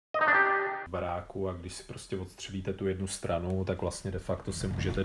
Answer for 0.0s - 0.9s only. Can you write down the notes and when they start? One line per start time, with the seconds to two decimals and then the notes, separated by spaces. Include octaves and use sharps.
0.14 D#5
0.21 D#4
0.28 D4
0.34 G4